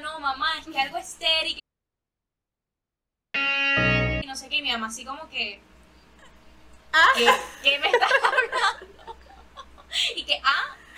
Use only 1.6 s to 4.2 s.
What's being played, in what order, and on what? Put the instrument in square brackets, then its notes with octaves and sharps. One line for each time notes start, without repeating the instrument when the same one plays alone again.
[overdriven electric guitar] C#4
[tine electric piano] B1 D#5